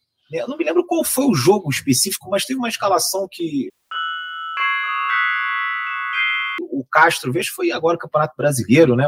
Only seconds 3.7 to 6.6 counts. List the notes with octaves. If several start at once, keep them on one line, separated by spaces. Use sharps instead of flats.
E6 F#6 F#7
C#6 G#6 C7 D7 E7 F#7
D#6
D#6 E6 F#6 G6 B6 C#7
E7
G6 C7 D7 D#7 G7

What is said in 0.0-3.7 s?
Né, eu não me lembro qual foi o jogo específico, mas teve uma escalação que